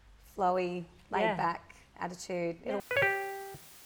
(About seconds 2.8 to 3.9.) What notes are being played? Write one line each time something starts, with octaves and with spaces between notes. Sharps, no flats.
B4
C#5
G4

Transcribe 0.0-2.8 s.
flowy, laid Yeah. back attitude. It'll